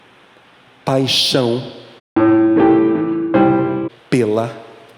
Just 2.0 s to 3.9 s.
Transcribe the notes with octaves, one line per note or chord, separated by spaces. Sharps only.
A2
E3 A3 E4 G4
E3
G3 E4 C5